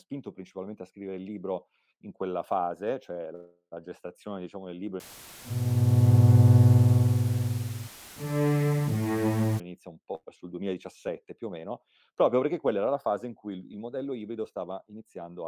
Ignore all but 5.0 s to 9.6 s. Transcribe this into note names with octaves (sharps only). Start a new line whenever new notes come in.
G#2 B2
D3
A2